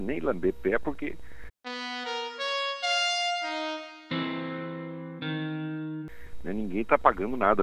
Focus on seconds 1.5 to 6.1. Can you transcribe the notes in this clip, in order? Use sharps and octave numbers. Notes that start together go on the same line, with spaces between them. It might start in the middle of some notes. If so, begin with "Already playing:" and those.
B3
A#4
C#5
F5
D#4
E3 C4
D#3